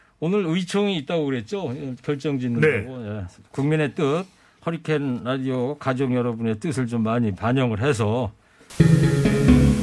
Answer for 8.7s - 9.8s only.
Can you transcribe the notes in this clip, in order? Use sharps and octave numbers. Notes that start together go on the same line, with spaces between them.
C#3 E3
C#3
C#3 G#3
C#2 B3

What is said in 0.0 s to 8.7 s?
오늘 의총이 있다고 그랬죠. 결정 짓는 네. 거고. 예. 국민의 뜻, 허리케인 라디오 가족 여러분의 뜻을 좀 많이 반영을 해서